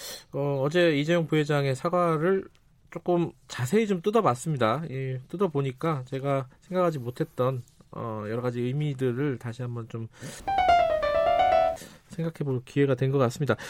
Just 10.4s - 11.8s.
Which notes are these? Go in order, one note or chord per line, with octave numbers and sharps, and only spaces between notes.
G5
F#5
F5
E5
D#5
D5
E5
F5
F#5
E5